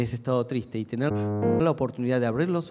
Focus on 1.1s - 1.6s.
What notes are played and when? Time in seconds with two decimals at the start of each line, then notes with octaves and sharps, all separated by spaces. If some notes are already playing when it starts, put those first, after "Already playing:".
Already playing: G#2
1.42 F3 A#3